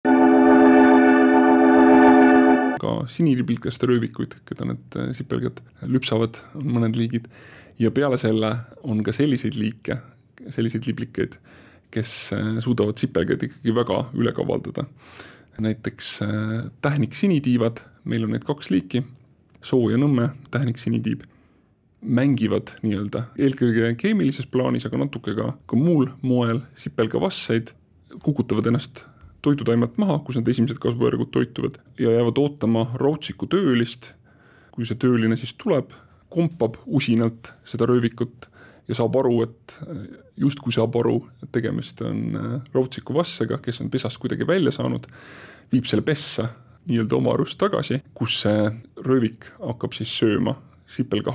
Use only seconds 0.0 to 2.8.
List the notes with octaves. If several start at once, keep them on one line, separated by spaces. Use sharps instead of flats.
C4 E4 G#4 D5 F#5 A5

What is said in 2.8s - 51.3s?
ka sinilipilkaste röövikuid, keda need sipelgad lüpsavad, on mõned liigid. ja peale selle on ka selliseid liike, selliseid liblikaid, kes suudavad sipelgaid ikkagi väga üle kavaldada. näiteks tähniksinitiivad, meil on neid kaks liiki, Soo ja Nõmme tähniksinitiib mängivad nii-öelda eelkõige keemilises plaanis, aga natuke ka, ka muul moel sipelgavasseid, kukutavad ennast toidutaimelt maha, kus need esimesed kasvujärgud toituvad ja jäävad ootama rautsiku töölist. kui see tööline siis tuleb, kompab usinalt seda röövikut ja saab aru, et justkui saab aru, et tegemist on äh, rautsiku vassega, kes on pesast kuidagi välja saanud, viib selle pessa nii-öelda oma arust tagasi, kus see röövik hakkab siis sööma sipelga